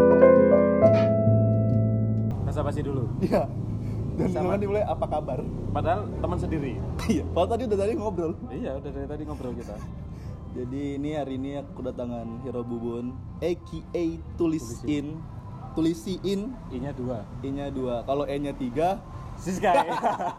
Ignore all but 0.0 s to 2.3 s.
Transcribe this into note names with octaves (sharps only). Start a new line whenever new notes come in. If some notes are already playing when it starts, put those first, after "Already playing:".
Already playing: F2 G#3 C4 B4 D5
B4
C5
G#3
D5
A2 E5
A1
A1